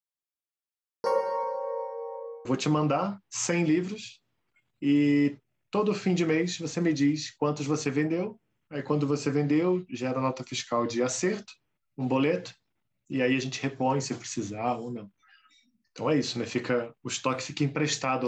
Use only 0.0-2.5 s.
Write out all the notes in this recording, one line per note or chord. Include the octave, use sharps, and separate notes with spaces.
A#4 C5 C#5 G5 A#5 C#6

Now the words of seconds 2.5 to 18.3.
vou te mandar 100 livros e todo fim de mês você me diz quantos você vendeu. Aí quando você vendeu, gera nota fiscal de acerto, um boleto, e aí a gente repõe se precisar ou não. Então é isso, né? Fica o estoque fica emprestado